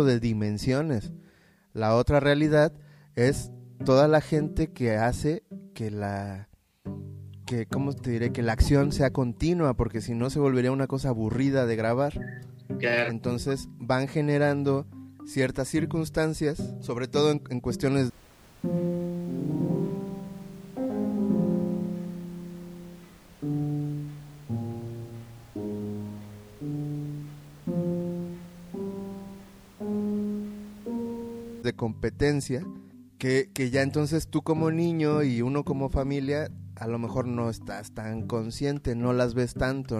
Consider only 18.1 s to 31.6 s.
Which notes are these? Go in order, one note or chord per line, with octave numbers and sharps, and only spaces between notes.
F3
C3
D3
D#3
F3
G3
C4
G#3
G#3
G3
F3
D3
A#2
G#2
D3
F3
G3
G#3
A#3